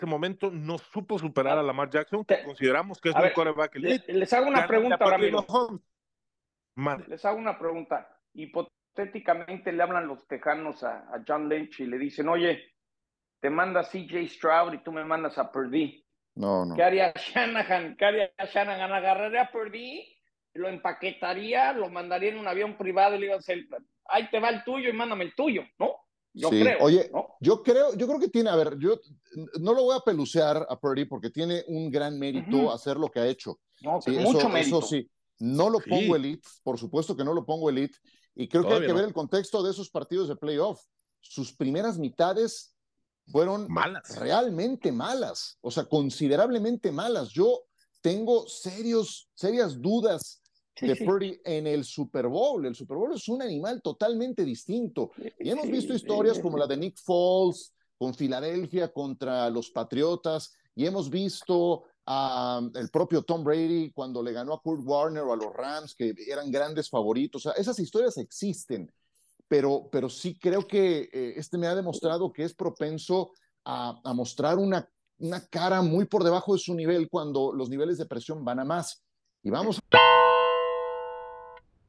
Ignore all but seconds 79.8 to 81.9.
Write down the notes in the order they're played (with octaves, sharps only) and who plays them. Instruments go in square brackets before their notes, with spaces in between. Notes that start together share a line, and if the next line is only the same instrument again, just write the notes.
[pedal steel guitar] B4 E5 A5 A#5 C6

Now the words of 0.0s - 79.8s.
momento no supo superar a Lamar Jackson, que consideramos que es un coreback elite. Les hago una pregunta ahora mismo. Les hago una pregunta. Hipotéticamente le hablan los tejanos a, John Lynch y le dicen, oye, te manda CJ Stroud y tú me mandas a Purdy. No, no. ¿Qué haría Shanahan? ¿Qué haría Shanahan? Agarraría a Purdy, lo empaquetaría, lo mandaría en un avión privado y le iba a decir, ahí te va el tuyo y mándame el tuyo, ¿no? Yo creo. Oye, yo creo, yo creo que tiene, a ver, yo no lo voy a pelucear a Purdy porque tiene un gran mérito hacer lo que ha hecho. No, sí, mucho mérito. Eso sí, no lo pongo elite, por supuesto que no lo pongo elite, y creo que hay que ver el contexto de esos partidos de playoff. Sus primeras mitades fueron malas. realmente malas, o sea, considerablemente malas. Yo tengo serios, serias dudas de Purdy en el Super Bowl. El Super Bowl es un animal totalmente distinto. Y hemos visto historias como la de Nick Foles con Filadelfia contra los Patriotas, y hemos visto a el propio Tom Brady cuando le ganó a Kurt Warner o a los Rams, que eran grandes favoritos. esas historias existen, pero, pero sí creo que eh, este me ha demostrado que es propenso a, a mostrar una, una cara muy por debajo de su nivel cuando los niveles de presión van a más y vamos